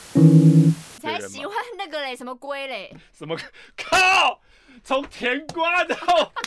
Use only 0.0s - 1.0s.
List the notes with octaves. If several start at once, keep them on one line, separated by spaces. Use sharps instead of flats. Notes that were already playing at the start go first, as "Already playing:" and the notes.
D#3 E3 C#4